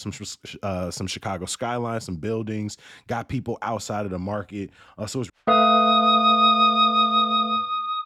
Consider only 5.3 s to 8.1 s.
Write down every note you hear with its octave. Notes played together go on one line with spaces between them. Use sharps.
A3 B4 F5 D#6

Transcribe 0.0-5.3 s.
some uh, some Chicago skyline, some buildings, got people outside of the market, uh, so it's